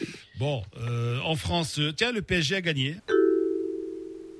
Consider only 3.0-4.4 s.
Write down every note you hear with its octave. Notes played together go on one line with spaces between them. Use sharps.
E4 F#4 G4 A4